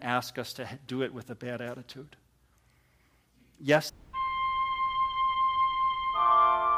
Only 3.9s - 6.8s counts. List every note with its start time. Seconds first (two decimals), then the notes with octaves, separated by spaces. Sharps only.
4.14 C6
6.15 A3 F4 D6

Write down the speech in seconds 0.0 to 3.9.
ask us to do it with a bad attitude? Yes,